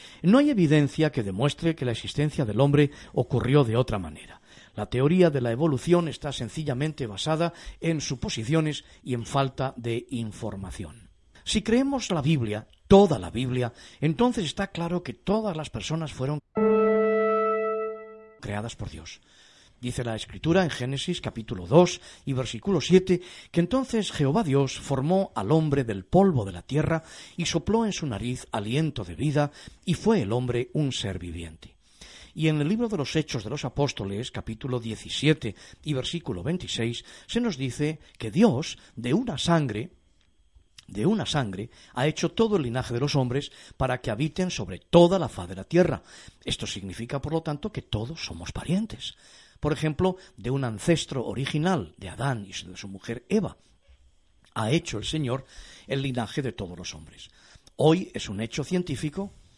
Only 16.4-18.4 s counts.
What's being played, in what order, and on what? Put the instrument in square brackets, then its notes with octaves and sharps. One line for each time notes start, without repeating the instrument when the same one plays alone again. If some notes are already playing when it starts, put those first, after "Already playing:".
[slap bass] G#3 [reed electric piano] A4 [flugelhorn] E5